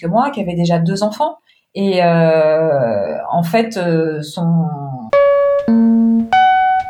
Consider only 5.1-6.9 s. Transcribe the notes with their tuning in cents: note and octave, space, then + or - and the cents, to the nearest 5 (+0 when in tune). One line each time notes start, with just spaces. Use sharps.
C#5 +35
A#3 -40
F#5 +25